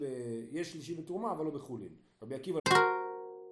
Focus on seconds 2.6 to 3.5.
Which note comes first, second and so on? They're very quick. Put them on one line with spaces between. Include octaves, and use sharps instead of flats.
C5 F#4 A#4